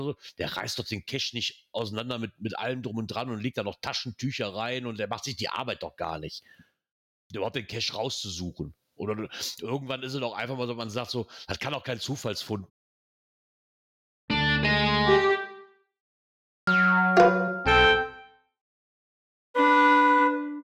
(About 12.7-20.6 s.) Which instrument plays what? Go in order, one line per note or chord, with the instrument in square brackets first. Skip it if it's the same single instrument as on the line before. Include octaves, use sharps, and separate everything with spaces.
[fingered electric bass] D2 A3 [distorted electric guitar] D4
[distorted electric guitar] G#4 D#5
[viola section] G4
[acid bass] F#3 [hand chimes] F6
[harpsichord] F4 B4
[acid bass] B1 [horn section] C4 A4 G5
[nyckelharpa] D4 [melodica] B4